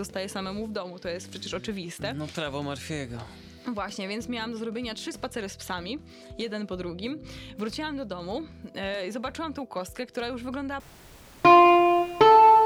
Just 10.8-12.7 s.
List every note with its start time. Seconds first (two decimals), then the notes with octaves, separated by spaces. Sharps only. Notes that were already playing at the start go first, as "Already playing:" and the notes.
11.45 F4
12.21 A4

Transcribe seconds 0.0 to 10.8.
zostaje samemu w domu, to jest przecież oczywiste. No prawo Marfiego. Właśnie, więc miałam do zrobienia trzy spacery z psami, jeden po drugim. Wróciłam do domu e, i zobaczyłam tą kostkę, która już wyglądała